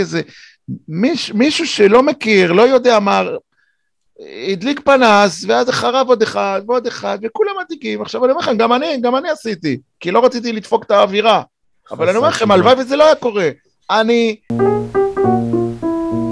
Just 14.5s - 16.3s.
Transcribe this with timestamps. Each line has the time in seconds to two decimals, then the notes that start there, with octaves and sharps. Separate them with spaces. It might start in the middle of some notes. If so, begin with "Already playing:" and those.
Already playing: A#2
14.59 G4
14.65 G#4
14.95 G4
15.17 G4
15.23 A#2 F#4
15.53 F4
15.82 E4
16.11 A#2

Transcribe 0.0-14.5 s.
איזה... מיש, מישהו שלא מכיר, לא יודע מה, הדליק פנס, ואז אחריו עוד אחד ועוד אחד, וכולם עתיקים. עכשיו אני אומר לכם, גם אני, גם אני עשיתי, כי לא רציתי לדפוק את האווירה. אבל אני אומר לכם. הלוואי וזה לא היה קורה. אני